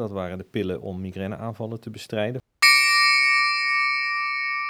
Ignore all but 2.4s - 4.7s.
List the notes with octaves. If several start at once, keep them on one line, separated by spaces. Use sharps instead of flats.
D6 A#6 C#7 D7